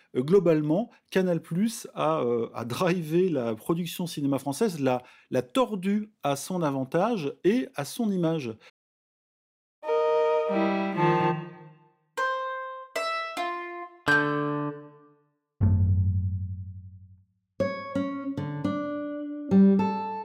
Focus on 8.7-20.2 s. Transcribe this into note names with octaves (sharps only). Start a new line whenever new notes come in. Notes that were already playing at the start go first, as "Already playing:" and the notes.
A#4 D#5
G3 E4
D#3 F3 A5
C5
E5
F4
D3 A3 G6
G#1 F#2 A3
C#5
C#4
D3
D4
G3
A4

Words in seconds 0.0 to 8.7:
globalement, Canal Plus a, euh, a la production cinéma française, l'a, l'a tordu à son avantage et à son image.